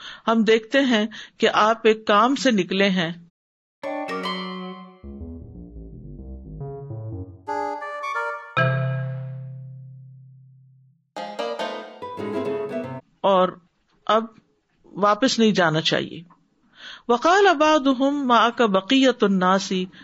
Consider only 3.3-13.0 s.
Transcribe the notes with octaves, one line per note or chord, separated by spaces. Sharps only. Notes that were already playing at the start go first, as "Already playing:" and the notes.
D4 C#5 D#5 G5 C#6
F#3 C#4 A#4 D6 E7
D5 C6 B6 G7
C#2
E2
D#1
A#1
A1
E1
G1
C2
G#1
C#3
A2
F#2
D4 G#4
D5
C#6 D6
A#4 D5
C3 E3
F3 G#3
A#3 D5 D#5 B5
A3 B3 D#4 F4 C5
B4
A2 G#3 C#4 D#4 F4 F#4
A#3 C4 D4 E4 F4 G#4
C#3 A3 G#4
A#3 B3 E5
C3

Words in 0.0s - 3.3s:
ہم دیکھتے ہیں کہ آپ ایک کام سے نکلے ہیں